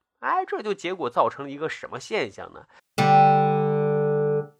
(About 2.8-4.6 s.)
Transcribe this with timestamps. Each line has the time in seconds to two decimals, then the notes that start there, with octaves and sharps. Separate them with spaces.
2.98 D3 G3